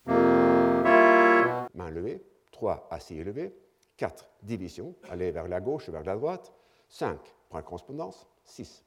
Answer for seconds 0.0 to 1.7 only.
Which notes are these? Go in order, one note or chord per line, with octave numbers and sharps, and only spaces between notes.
F2 C3 A#3
G3 A#3 E4 F4 C#5 E5
B2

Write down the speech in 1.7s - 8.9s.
Main levée, 3. Assis et levé, 4. Division, aller vers la gauche et vers la droite, 5. Par correspondance, 6.